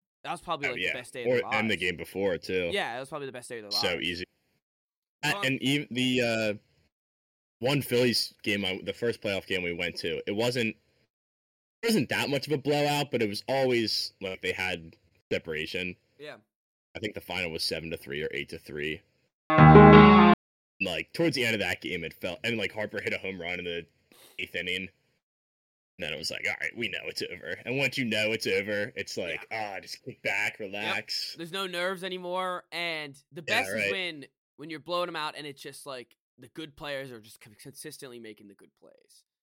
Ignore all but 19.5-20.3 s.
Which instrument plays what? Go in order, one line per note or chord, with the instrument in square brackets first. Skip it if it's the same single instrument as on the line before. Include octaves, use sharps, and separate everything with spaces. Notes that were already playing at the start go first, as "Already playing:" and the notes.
Already playing: [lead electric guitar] D#3
[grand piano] D#2
G#3
[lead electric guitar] F#3 [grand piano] G#3
[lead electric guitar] F3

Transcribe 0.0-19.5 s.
that was probably Oh, yeah. the best day of their Or and the game before too. Yeah, that was probably the best day of their lives. so easy. Fun. and even the uh, one Phillies game, I, the first playoff game we went to, it wasn't it wasn't that much of a blowout, but it was always like they had separation. Yeah, I think the final was seven to three or eight to three.